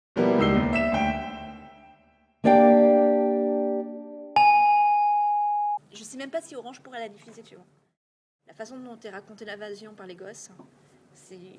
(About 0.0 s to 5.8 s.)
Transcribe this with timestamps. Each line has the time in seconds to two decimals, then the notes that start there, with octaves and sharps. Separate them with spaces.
0.16 B2 F3 G3 A#3 B3 E4
0.38 C#2 G3 D#4 E6 C7 G7
0.56 D#2
0.73 E5 B6 E7
0.92 D2 G5
2.44 A#3 D4 G4 D5 F5 G5
4.36 G#5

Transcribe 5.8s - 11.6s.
je sais même pas si Orange pourrait la diffuser, tu vois. La façon dont est racontée l'invasion par les gosses, c'est,